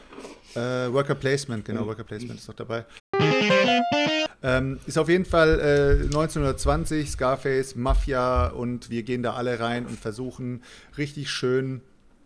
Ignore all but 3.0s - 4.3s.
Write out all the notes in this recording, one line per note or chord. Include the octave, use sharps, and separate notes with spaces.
G4
D#3 G#4
C4
G#3
G3 C5
B3 F5
D4
D#4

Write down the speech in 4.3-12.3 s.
Ähm, ist auf jeden Fall äh, 1920, Scarface, Mafia und wir gehen da alle rein und versuchen richtig schön,